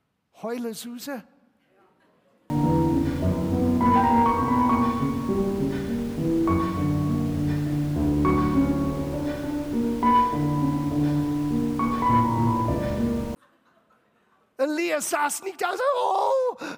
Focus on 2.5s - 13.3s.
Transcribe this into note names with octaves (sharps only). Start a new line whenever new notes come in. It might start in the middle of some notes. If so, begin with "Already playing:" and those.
Already playing: D3 A#3 A#5
E2
C#3
F#2
B3
A#3 B5
G5
A#5
A#3
C#6
B2
B5
A#3 C#6
C#3
G3
C#3
A#3
E3
F#2 C#6
D3
A#3
D3
D3
D2
F#3 C#6
C#4
C#4
D4
D4
A#3
A#3 B5
D3
C#4
D3
D3
A#3
A#3 C#6
B5
A#2
A#5
A#2
B5
C#2 D5
A#3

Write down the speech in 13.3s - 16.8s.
Elia saß nicht da so, oh,